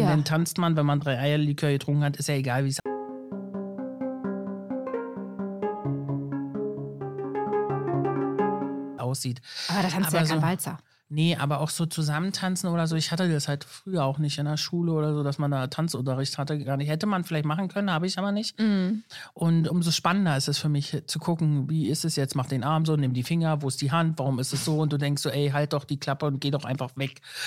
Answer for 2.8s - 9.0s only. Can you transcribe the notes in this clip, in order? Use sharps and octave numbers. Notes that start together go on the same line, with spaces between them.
C4 G#4
C4
G3
G3
C4
C4
G3
G3
C4
C5
C4 A#4
G3
G3
G#3 G#4
C#3
C#3
C#4
G#3
C#3
C#3 G4
G4
C#4
G#4
G#3
G#4
C#3 G4
F4
C#3
G4
C#4
G4
G3 G#4
C#4